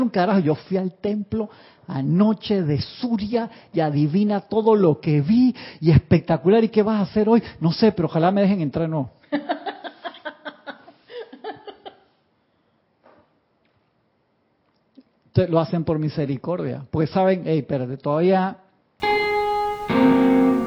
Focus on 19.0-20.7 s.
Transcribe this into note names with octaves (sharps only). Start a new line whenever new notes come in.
G#4
F#3 A#3 C4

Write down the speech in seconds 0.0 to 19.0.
un carajo. Yo fui al templo anoche de Suria y adivina todo lo que vi y espectacular. ¿Y qué vas a hacer hoy? No sé, pero ojalá me dejen entrar, no. lo hacen por misericordia, porque saben, hey, espérate, todavía